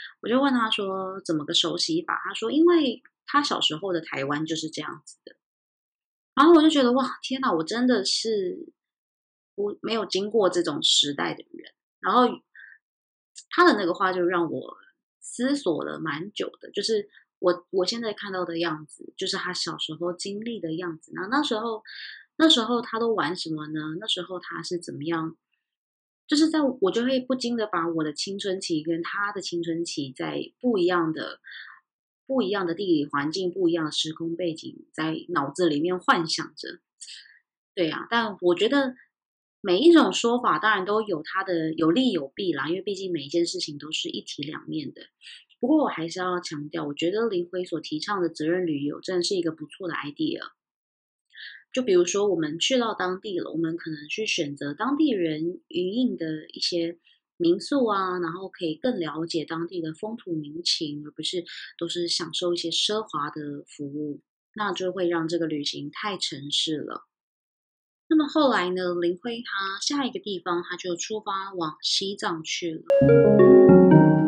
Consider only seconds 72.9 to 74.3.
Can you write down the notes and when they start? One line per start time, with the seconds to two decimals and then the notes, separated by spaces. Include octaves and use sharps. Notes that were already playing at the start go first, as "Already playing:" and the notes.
Already playing: C#5
73.01 C#3
73.09 A#4
73.24 G#3
73.39 F#4
73.46 C4
73.69 F#3 C#4
73.91 D#3 D#4